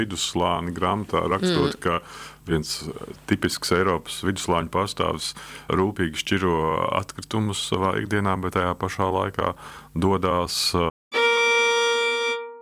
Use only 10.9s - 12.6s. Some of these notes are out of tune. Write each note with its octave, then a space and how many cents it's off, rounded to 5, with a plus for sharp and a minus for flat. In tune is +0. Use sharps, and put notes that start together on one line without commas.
A#4 +5 D6 -5